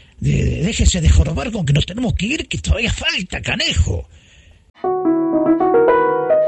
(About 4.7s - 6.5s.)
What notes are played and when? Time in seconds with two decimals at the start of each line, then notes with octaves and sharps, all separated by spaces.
4.84 F#4
5.05 E4
5.33 D#4
5.46 E4
5.60 F#4
5.74 A#4
5.88 B4
6.30 D#5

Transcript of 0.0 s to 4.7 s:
de, de- déjese de jorobar con que nos tenemos que ir, que todavía falta, canejo.